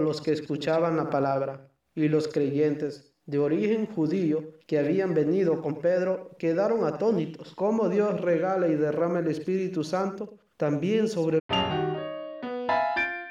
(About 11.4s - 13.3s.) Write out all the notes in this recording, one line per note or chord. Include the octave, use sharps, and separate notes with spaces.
D#1 B1 F#2 G#4 A5 F7
D#3 F#4 G4
D#4 C#5
B3
E5 F5 G#5 A#5 B5 A6
F4 G6 A6 D7